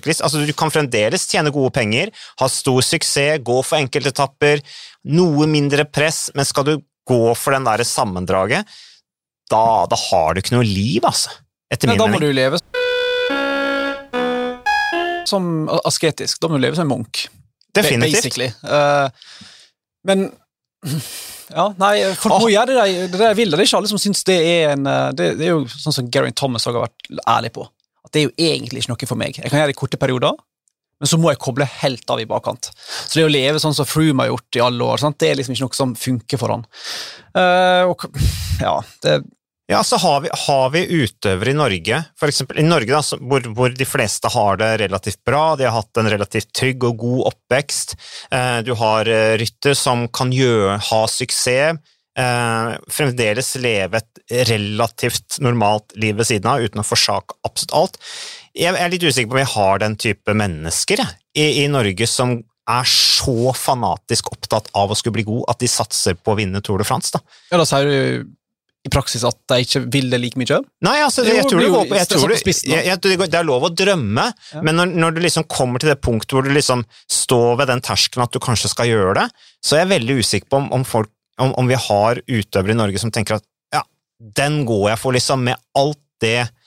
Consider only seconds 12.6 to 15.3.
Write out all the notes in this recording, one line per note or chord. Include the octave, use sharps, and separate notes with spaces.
B4
C#4
B3
G#5
F4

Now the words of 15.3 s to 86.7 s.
som asketisk. Da må du leve som en munk. Definitivt. Basically. Eh, men ja, nei, folk må gjøre det de, det de vil. Det er ikke alle som syns det er en eh, Det, det er jo sånn som Geraint Thomas har vært ærlig på. At det er jo egentlig ikke noe for meg. Jeg kan gjøre det i korte perioder, men så må jeg koble helt av i bakkant. Så det å leve sånn som Froome har gjort i alle år, sant? det er liksom ikke noe som funker for han. Uh, og, ja, det, Ja, så har vi, har vi utøvere i Norge, for eksempel i Norge da, hvor, hvor de fleste har det relativt bra, de har hatt en relativt trygg og god oppvekst, eh, du har eh, rytter som kan gjøre, ha suksess, eh, fremdeles leve et relativt normalt liv ved siden av, uten å forsake absolutt alt. Jeg er litt usikker på om vi har den type mennesker i, i Norge som er så fanatisk opptatt av å skulle bli god at de satser på å vinne Tour de France. da. ja, da sier du i praksis at de ikke vil det like mye? Nei, altså, jeg tror det er lov å drømme, Ja. men når, når du liksom kommer til det punktet hvor du liksom står ved den terskelen at du kanskje skal gjøre det, så er jeg veldig usikker på om, om, folk, om, om vi har utøvere i Norge som tenker at ja, den går jeg for, liksom, med alt det,